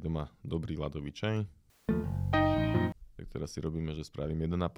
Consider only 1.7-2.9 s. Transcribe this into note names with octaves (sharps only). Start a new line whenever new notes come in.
D#2 F3 A3
F#1
D#4 D#5 G5
A1
F#2 A#2 F3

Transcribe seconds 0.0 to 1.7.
doma dobrý ľadový čaj.